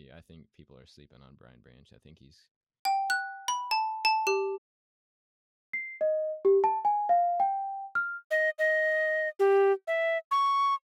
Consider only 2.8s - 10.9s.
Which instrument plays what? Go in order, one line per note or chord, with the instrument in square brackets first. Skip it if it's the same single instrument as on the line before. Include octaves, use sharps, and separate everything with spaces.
[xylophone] G5
F#6
B5
A5
A5
G4
[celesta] C7
D#5
G4
A5
G#5
F5
G5
F6
[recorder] D#5
D#5
G4
E5
C#6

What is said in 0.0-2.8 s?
I think people are sleeping on Brian Branch. I think he's